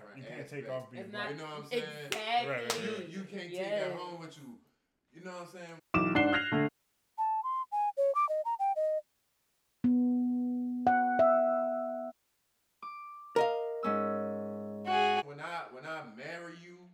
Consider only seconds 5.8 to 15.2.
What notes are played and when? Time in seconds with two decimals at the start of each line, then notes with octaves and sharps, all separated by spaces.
5.94 B1 E3 D6 E7
6.15 G#2 D4 F#5 F#6 C7 G7
6.33 F6 F#6 G#6 A#6 C7 F7
6.52 D3 A3
7.18 A5
7.44 C6
7.72 G#5
7.97 C#5
8.15 D6
8.29 D#5
8.45 A#5
8.59 G5
8.76 D#5
9.84 B3
10.87 F#5
11.19 E5
12.82 D6
13.36 A#4 D#5 F5
13.83 G#2 C#4 E6
14.87 F#4 G#4 F#5